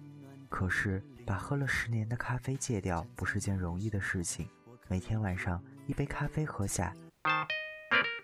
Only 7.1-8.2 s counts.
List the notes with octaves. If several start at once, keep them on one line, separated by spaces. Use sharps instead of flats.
D#3 C5 A5
D#5
A#3 C4 A#4 B4 D5
A#4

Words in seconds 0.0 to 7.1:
可是，把喝了十年的咖啡戒掉不是件容易的事情。每天晚上一杯咖啡喝下，